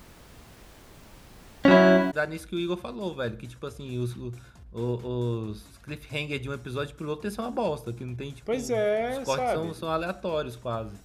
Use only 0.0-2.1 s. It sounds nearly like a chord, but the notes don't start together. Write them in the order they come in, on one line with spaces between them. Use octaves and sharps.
C#4 F#3 E4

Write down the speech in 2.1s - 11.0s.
dar nisso que o Igor falou, velho. Que tipo assim, os, os cliffhanger de um episódio pro outro são uma bosta, que não tem tipo. Pois é, Os cortes sabe? são, são aleatórios quase.